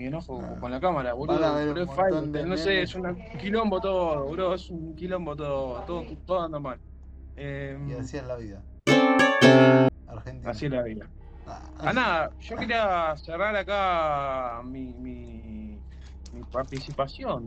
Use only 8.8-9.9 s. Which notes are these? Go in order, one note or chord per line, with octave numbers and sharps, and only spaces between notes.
C4 C#4 A4 D5
C#5 D5
C3 C#4 A4 G5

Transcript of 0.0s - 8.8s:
enojo Ah. con la cámara, boludo. Pero fallo, no sé, es un quilombo todo, boludo, es un quilombo todo, todo, todo anda mal. Eh, Y así es la vida.